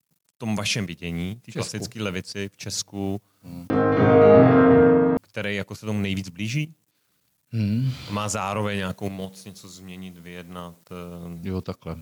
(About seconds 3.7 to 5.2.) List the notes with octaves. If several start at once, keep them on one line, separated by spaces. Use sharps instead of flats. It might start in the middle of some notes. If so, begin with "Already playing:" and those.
Already playing: G#2 D#3 C4
C4
G#2 D#3 D#4
A#3
G#3
F2 C3 D#3
A#3
C4
A#3
F2 D#3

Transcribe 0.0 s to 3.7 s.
tom vašem vidění, té klasické levici v Česku, hmm.